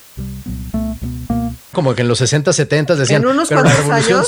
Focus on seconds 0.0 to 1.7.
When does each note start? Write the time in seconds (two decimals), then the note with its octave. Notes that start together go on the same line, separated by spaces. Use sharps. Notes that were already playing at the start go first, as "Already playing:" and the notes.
0.17 C2 C3 D#3 G3
0.46 C2 A#2 F#3 B3
0.73 C2 A#2 F#3 A3 B3
1.01 C#2 B2 F#3 B3
1.30 C#2 B2 F#3 A#3 B3